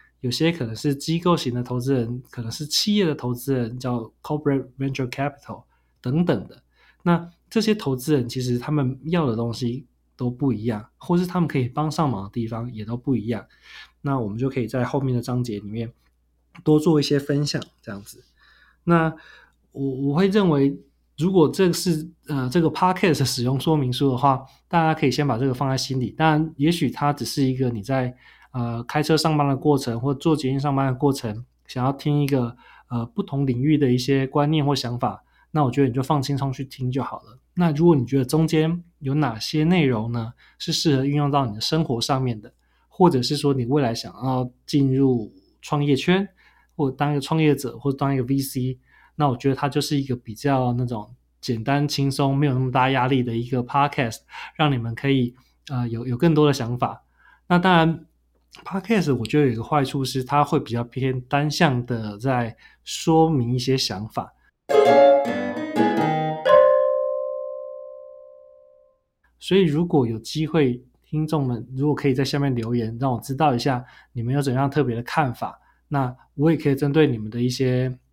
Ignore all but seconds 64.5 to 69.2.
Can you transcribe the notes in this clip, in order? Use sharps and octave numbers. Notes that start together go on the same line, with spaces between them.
G#4 A4 C5 C#5 F5
C#4 D4 C#5 E5 F5
G2 B3
D#4
G#3 B3 E4 B4
D#3 D#4
C5 D5 D#5 C6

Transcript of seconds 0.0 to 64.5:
有些可能是机构型的投资人，可能是企业的投资人，叫 corporate venture capital 等等的。那这些投资人其实他们要的东西都不一样，或是他们可以帮上忙的地方也都不一样。那我们就可以在后面的章节里面多做一些分享，这样子。那我我会认为，如果这是呃这个 podcast 使用说明书的话，大家可以先把这个放在心里。当然，也许它只是一个你在呃开车上班的过程，或做捷运上班的过程，想要听一个呃不同领域的一些观念或想法。那我觉得你就放轻松去听就好了。那如果你觉得中间有哪些内容呢，是适合运用到你的生活上面的，或者是说你未来想要进入创业圈，或当一个创业者，或当一个 VC，那我觉得它就是一个比较那种简单轻松、没有那么大压力的一个 Podcast，让你们可以呃有有更多的想法。那当然，Podcast 我觉得有一个坏处是它会比较偏单向的在说明一些想法。